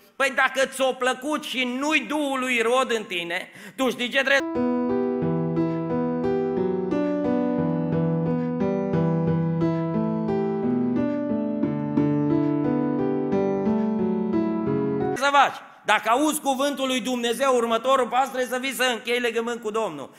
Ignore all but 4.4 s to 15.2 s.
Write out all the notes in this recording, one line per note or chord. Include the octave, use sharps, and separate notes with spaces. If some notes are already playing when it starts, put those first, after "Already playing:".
Already playing: E4
B3
G4
E3
E4
B3
G4
F#3
D4
B3
E3
E3
B3
G3
E3
E3
E4
A3
G4
B2
D4
A3
D3
D3
E4
B3
G4
G3
A3
F#3
E4
C#3
F#4